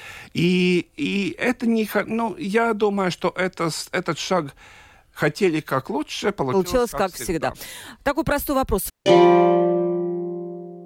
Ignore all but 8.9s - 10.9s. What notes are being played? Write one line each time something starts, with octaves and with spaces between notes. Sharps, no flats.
F3 G3 D5